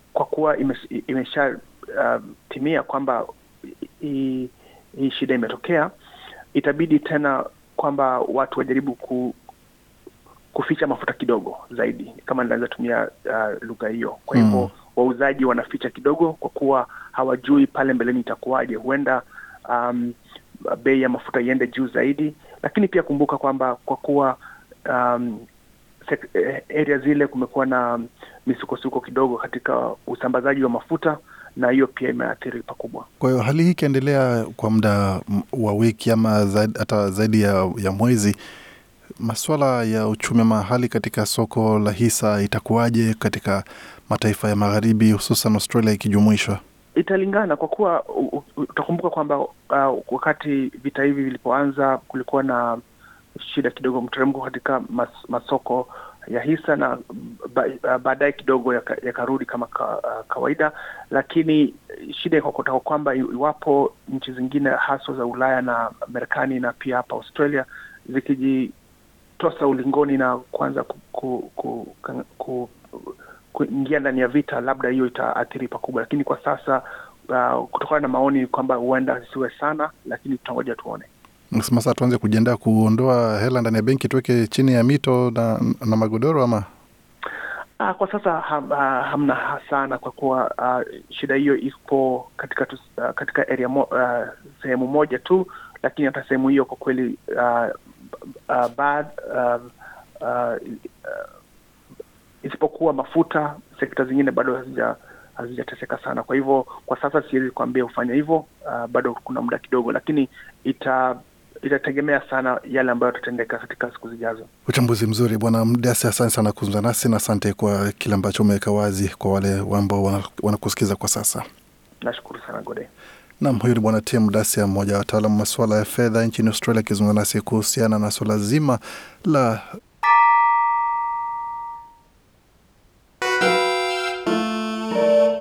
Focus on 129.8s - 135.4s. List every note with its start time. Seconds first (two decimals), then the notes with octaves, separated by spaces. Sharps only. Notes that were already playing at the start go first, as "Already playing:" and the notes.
130.03 A5 A#5 D6 A6 B6
133.22 F#4 B4
133.41 F#4 B4 F5 G5 E6
134.26 A3 F4
134.91 A#4 D5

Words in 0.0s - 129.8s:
kwa kuwa imeshatimia, imesha uh, kwamba hii shida imetokea, itabidi tena kwamba watu wajaribu ku, kuficha mafuta kidogo zaidi, kama ninaweza tumia uh, lugha hiyo. Kwa hivyo Mm. wauzaji wanaficha kidogo, kwa kuwa hawajui pale mbeleni itakuwaje. Huenda um, bei ya mafuta iende juu zaidi, lakini pia kumbuka kwamba kwa kuwa um, eh, area zile kumekuwa na misukosuko kidogo katika usambazaji wa mafuta, na hiyo pia imeathiri pakubwa. Kwa hiyo hali hii ikiendelea kwa muda wa wiki ama zaidi, hata zaidi ya, ya mwezi, masuala ya uchumi ama hali katika soko la hisa itakuwaje katika mataifa ya magharibi, hususan Australia ikijumuishwa? Italingana kwa kuwa utakumbuka kwamba uh, wakati vita hivi vilipoanza kulikuwa na shida kidogo, mteremko katika mas, masoko ya hisa na baadaye kidogo yaka- yakarudi kama ka, uh, kawaida, lakini shida ikakotaka kwamba iwapo nchi zingine haswa za Ulaya na Marekani na pia hapa Australia zikijitosa ulingoni na kuanza ku, ku, ku, ku, kuingia ndani ya vita, labda hiyo itaathiri pakubwa, lakini kwa sasa uh, kutokana na maoni kwamba huenda isiwe sana, lakini tutangoja tuone. Sasa tuanze kujiandaa kuondoa hela ndani ya benki, tuweke chini ya mito na, na magodoro ama Uh, kwa sasa ham, uh, hamna sana kwa kuwa uh, shida hiyo ipo katika tu, uh, katika area mo, uh, sehemu moja tu, lakini hata sehemu hiyo kwa kweli uh, uh, bad uh, uh, isipokuwa mafuta, sekta zingine bado hazija hazijateseka sana. Kwa hivyo kwa sasa siwezi kuambia hufanya hivyo, uh, bado kuna muda kidogo, lakini ita itategemea sana yale ambayo yatatendeka katika siku zijazo. Uchambuzi mzuri Bwana Mdasi, asante sana kuzungumza nasi na asante kwa kile ambacho umeweka wazi kwa wale ambao wana- wanakusikiza kwa sasa. Nashukuru sana Gode. Nam, huyu ni Bwana Tim Dasia, mmoja wa wataalam masuala ya fedha nchini Australia, akizungumza nasi kuhusiana na suala zima la